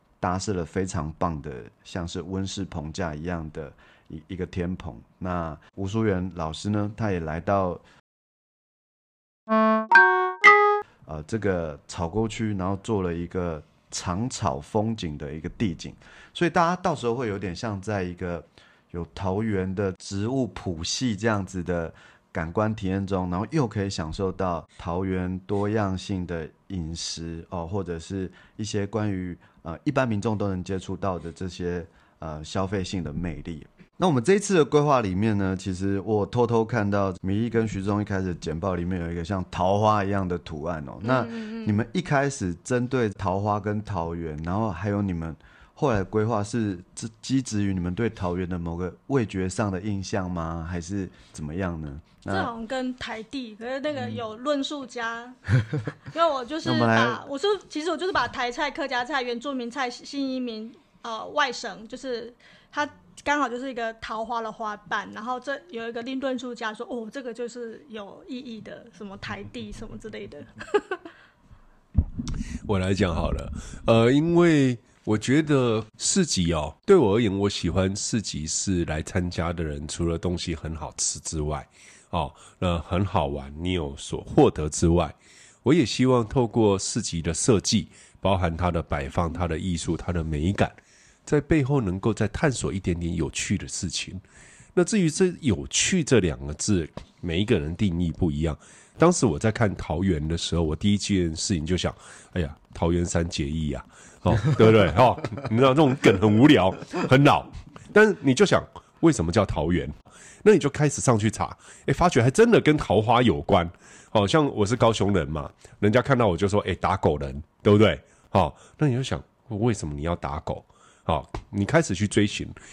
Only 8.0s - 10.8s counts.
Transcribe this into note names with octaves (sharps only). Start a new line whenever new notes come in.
A3
F#4 A#5 G6
G#4 D#6 B6 C7